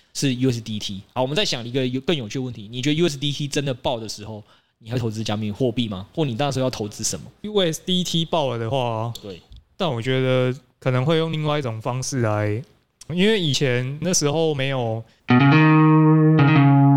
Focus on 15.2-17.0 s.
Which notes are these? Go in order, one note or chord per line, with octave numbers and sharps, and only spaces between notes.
B2
C#3
D#3
C#3
D#3
C#3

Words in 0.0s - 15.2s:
是 USDT。好，我们再想一个有更有趣的问题，你觉得 USDT 真的爆的时候，你还投资加密货币吗？或你那时候要投资什么？USDT 爆了的话，对，但我觉得可能会用另外一种方式来。因为以前那时候没有